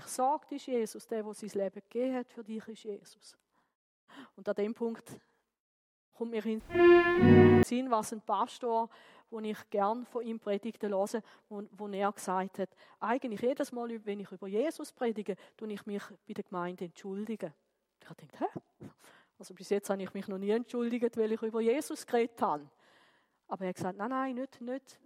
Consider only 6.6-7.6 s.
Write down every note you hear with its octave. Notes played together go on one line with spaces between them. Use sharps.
F4
G2 D#3 A#3 B3 F#4